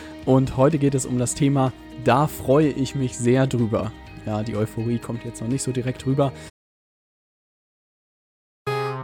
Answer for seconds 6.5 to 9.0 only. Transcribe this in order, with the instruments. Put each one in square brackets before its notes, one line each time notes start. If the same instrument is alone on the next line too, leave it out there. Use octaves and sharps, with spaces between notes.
[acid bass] C3 [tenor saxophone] G#4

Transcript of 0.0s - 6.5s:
Und heute geht es um das Thema, da freue ich mich sehr drüber. Ja, die Euphorie kommt jetzt noch nicht so direkt rüber,